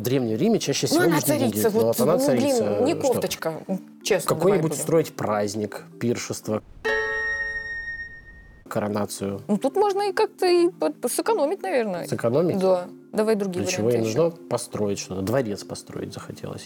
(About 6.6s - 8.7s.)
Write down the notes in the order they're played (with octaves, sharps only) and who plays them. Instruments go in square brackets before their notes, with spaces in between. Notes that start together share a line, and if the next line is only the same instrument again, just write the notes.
[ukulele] A4 C#5 [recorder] A#6